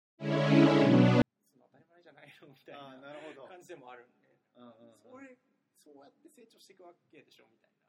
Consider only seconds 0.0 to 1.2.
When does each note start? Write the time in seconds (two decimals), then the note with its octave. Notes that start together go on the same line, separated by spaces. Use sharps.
0.18 D3 G#3 C#4 E4
0.80 B2 F#3 B3 D4